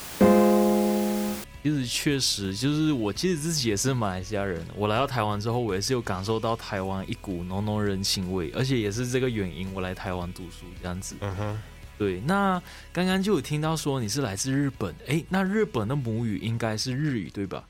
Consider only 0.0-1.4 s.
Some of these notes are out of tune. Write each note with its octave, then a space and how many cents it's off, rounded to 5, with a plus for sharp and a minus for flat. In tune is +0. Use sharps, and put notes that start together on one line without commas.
G#3 +0 F4 +0 C5 -25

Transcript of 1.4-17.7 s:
其实确实，就是我其实自己也是马来西亚人。我来到台湾之后，我也是有感受到台湾一股浓浓人情味，而且也是这个原因，我来台湾读书这样子。嗯哼，对。那刚刚就有听到说你是来自日本，哎，那日本的母语应该是日语对吧？